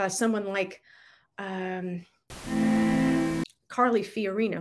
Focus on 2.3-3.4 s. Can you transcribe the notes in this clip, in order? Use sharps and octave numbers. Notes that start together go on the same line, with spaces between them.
E3 A3 C4 E4